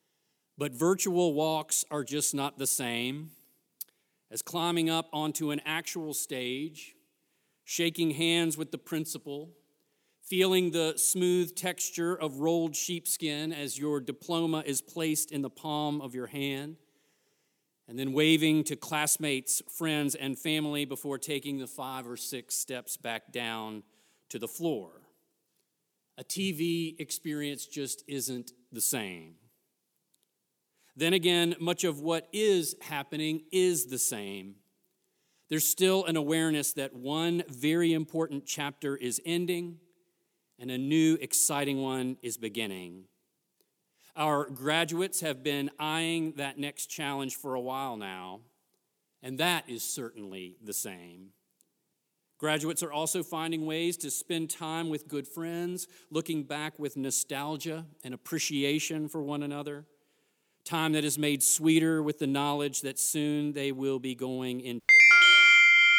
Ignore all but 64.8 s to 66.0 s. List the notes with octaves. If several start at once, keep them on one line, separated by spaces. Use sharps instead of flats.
C7
D7
F6
G7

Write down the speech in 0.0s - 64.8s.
But virtual walks are just not the same as climbing up onto an actual stage, shaking hands with the principal, feeling the smooth texture of rolled sheepskin as your diploma is placed in the palm of your hand and then waving to classmates, friends, and family before taking the five or six steps back down to the floor. A TV experience just isn't the same. Then again, much of what is happening is the same. There's still an awareness that one very important chapter is ending and a new exciting one is beginning. Our graduates have been eyeing that next challenge for a while now, and that is certainly the same. Graduates are also finding ways to spend time with good friends, looking back with nostalgia and appreciation for one another. Time that is made sweeter with the knowledge that soon they will be going in